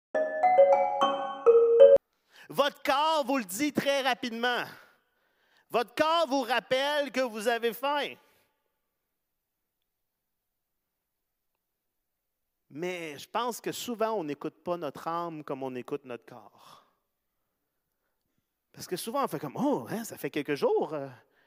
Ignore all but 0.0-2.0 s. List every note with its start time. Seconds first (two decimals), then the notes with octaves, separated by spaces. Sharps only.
0.14 C#4 D#5
0.43 F#5
0.58 C#5
0.73 G#5
1.01 C#4 C#6
1.46 A#4
1.80 C#5